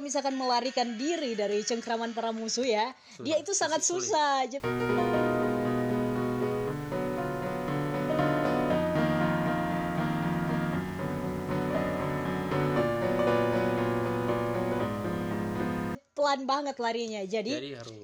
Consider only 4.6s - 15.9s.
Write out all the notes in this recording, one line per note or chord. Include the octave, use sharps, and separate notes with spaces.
B2 A#4
A#4
G#3 B3
F4
B2 D#4
G#3 B3
B2
G#3 B3
B2 F#4
G#3 B3
D3
F#3 B3
D3 F4
F#3 B3
D3
F#3 B3
D#4
D3 F4
F#3 B3
F2 D#4
D#3 A#3
F2 F4
D#3 A#3
F2
D#3 A#3
F2
D#3 A#3
F#2
D3 F#3 B3
F#2
D3 F#3 B3
D5
F#2 D#5
D3 F#3 B3
F#2
D3 F#3 B3
A#2 D5
F#3 B3
D5
A#2 B4
F#3 B3
A#2
F#3 B3
A#2 D5
F#3 B3
B4
G#2 D5
F3 B3
G#2
F3 B3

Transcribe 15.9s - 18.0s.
pelan banget larinya. Jadi, jadi harus